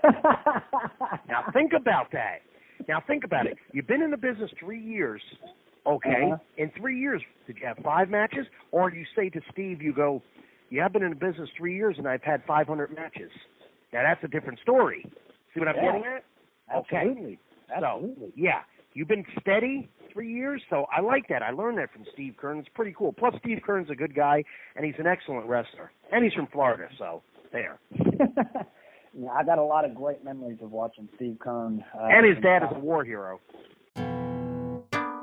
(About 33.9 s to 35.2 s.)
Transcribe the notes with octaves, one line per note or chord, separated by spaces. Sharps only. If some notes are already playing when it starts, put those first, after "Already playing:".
F2 B2 E3
A#3 B3 D4